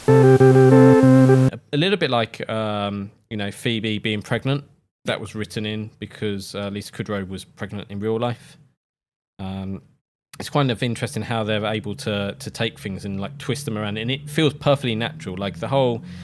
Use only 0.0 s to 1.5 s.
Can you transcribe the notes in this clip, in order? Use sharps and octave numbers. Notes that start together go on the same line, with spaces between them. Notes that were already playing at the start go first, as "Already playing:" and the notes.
C3 A4
G4
C3 G4
G4
C4 A4
C3
G4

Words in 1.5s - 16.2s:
A, a little bit like, um, you know, Phoebe being pregnant. That was written in because uh, Lisa Kudrow was pregnant in real life. Um, it's kind of interesting how they're able to to take things and like twist them around, and it feels perfectly natural. Like the whole